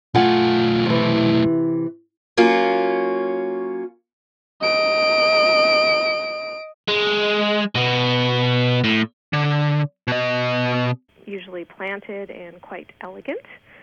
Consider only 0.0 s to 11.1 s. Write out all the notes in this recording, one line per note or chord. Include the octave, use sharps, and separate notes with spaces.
B1 A3 F4 F#5 G#5
C3 E3
F#3 A#3 C#4 F4
D#5 D7
G#3
B2 B3
A2
D3
B2 D#5